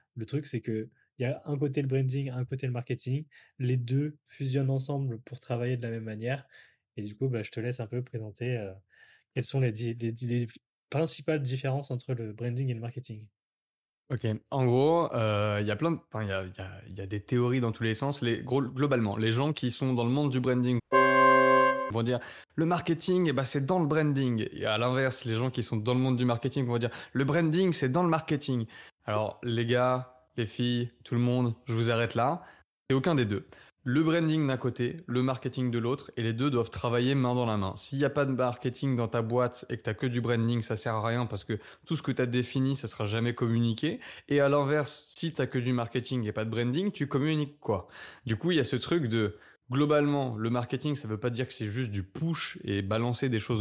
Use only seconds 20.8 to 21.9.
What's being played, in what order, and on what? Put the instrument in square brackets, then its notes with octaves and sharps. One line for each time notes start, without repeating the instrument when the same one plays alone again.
[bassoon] C3 [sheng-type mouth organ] C5 C#5 C6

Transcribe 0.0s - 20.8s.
Le truc, c'est que, il y a un côté le branding, un côté le marketing. Les deux fusionnent ensemble pour travailler de la même manière. Et du coup, bah, je te laisse un peu présenter euh, quelles sont les, principales différences entre le branding et le marketing? Ok, en gros, euh, il y a y a, y a, des théories dans tous les sens. Les globalement, les gens qui sont dans le monde du branding